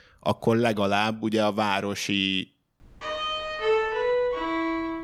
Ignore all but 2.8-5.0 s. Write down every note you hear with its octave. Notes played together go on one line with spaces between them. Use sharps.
D#5
A4
B4
E4 C#6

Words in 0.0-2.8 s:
akkor legalább ugye a városi